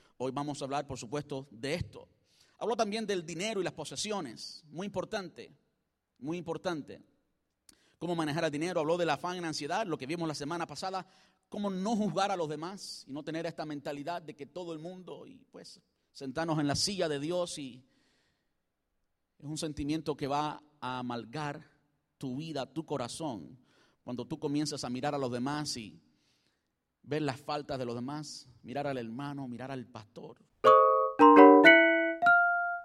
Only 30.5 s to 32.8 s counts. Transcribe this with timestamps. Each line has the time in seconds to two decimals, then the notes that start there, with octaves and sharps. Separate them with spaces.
30.64 A4 C5 D#5 C#6 D#6
31.19 D4 A#4 A#5 C6
31.36 D4 G4 A#4 C#5 F#5 B5
31.64 E4 E5 F#6 B6 C#7 F#7
32.22 F5 F6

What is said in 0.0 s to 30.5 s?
Hoy vamos a hablar, por supuesto, de esto. Habló también del dinero y las posesiones, muy importante, muy importante. Cómo manejar el dinero, habló del afán y la ansiedad, lo que vimos la semana pasada, cómo no juzgar a los demás y no tener esta mentalidad de que todo el mundo, y pues sentarnos en la silla de Dios y es un sentimiento que va a amalgar tu vida, tu corazón, cuando tú comienzas a mirar a los demás y ver las faltas de los demás, mirar al hermano, mirar al pastor.